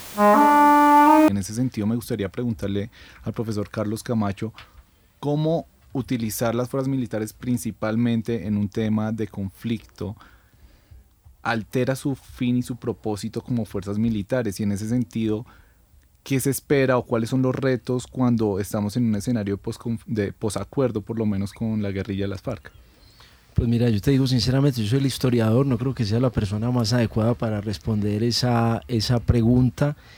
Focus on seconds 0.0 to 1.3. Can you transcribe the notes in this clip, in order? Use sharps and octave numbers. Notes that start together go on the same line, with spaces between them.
G#3
D4
D#4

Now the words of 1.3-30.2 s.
en ese sentido me gustaría preguntarle al profesor Carlos Camacho cómo utilizar las fuerzas militares principalmente en un tema de conflicto altera su fin y su propósito como fuerzas militares y en ese sentido, ¿qué se espera o cuáles son los retos cuando estamos en un escenario de posacuerdo, por lo menos con la guerrilla de las FARC? Pues mira, yo te digo sinceramente, yo soy el historiador, no creo que sea la persona más adecuada para responder esa, esa pregunta.